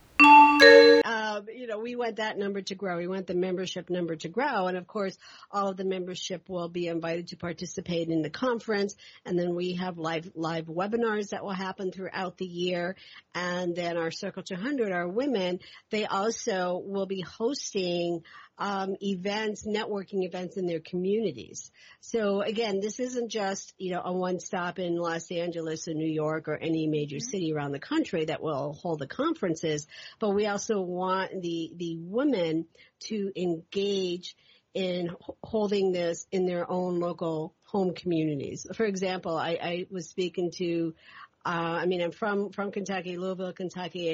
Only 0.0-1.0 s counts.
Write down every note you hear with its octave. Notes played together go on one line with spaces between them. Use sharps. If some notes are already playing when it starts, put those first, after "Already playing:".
D4 A5
A#4 C#5 G#6